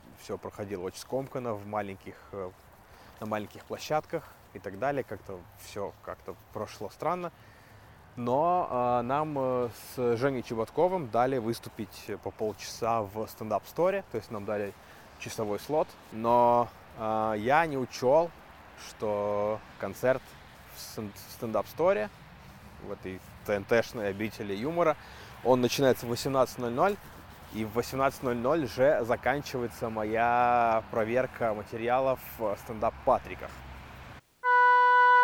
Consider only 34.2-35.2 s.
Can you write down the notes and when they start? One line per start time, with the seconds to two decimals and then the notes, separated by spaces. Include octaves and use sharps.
34.45 B4